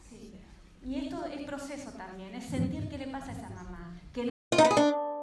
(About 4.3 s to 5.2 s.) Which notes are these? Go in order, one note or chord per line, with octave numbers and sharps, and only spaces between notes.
F4
D#4
B3
G#4
D4